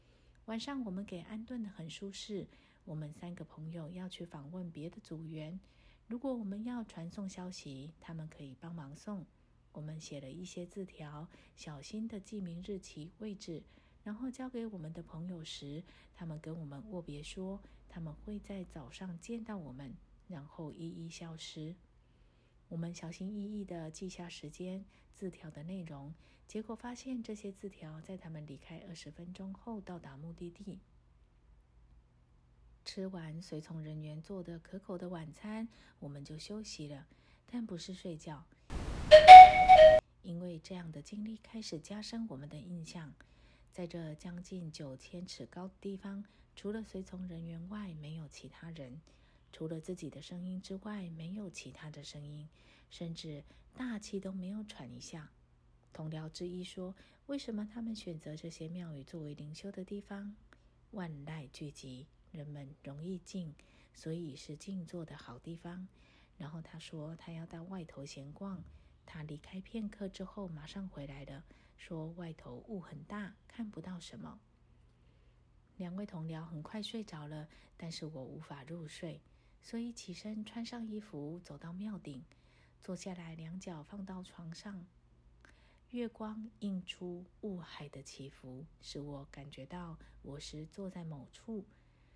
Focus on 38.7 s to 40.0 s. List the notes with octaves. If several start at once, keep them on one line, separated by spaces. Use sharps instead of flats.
D#5
F#5
F#5
D#5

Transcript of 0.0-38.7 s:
晚上我们给安顿的很舒适。我们三个朋友要去访问别的组员，如果我们要传送消息，他们可以帮忙送。我们写了一些字条，小心的记明日期、位置。然后交给我们的朋友时，他们跟我们握别说，他们会在早上见到我们，然后一一消失。我们小心翼翼地记下时间、字条的内容，结果发现这些字条在他们离开二十分钟后到达目的地。吃完随从人员做的可口的晚餐，我们就休息了，但不是睡觉。